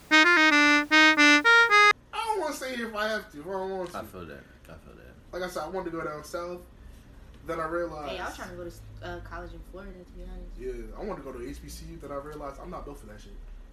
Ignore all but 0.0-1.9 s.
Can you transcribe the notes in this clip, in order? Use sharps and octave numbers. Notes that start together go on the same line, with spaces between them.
D#4
F4
D#4
D4
D#4
D4
A#4
G#4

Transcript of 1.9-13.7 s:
I don't want to stay here if I have to. If I don't want to. I feel that. I feel that. like I said, I wanted to go down south. Then I realized. Hey, I was trying to go to uh, college in Florida, to be honest. Yeah, I wanted to go to HBCU. Then I realized I'm not built for that shit.